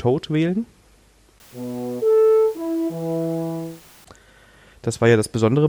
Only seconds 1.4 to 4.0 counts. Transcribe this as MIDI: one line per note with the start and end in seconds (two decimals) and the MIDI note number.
1.54 1.98 47
2.02 2.47 69
2.56 2.86 64
2.90 3.72 52